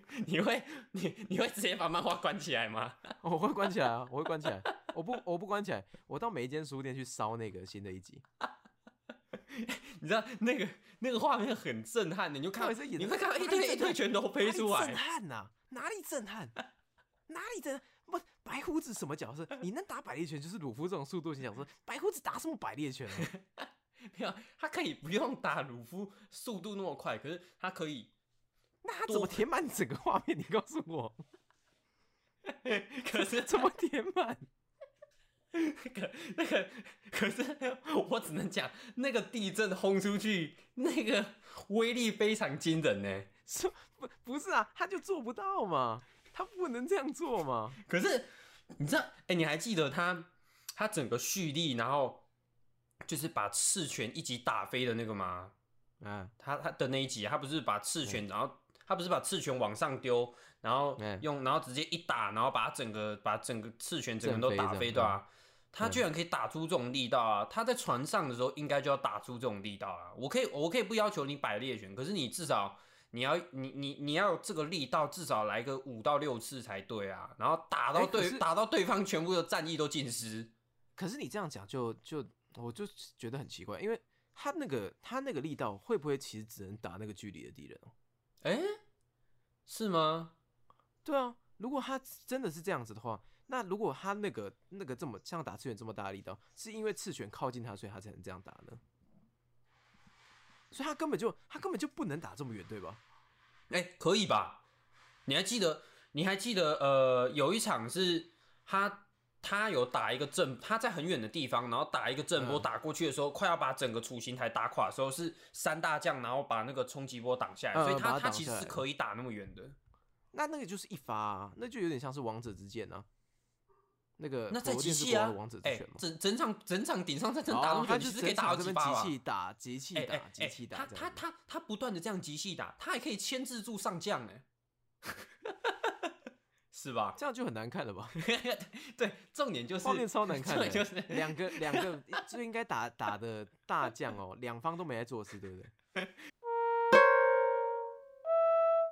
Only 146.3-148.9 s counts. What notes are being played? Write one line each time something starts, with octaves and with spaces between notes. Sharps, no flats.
A#4
C5 C#5
E5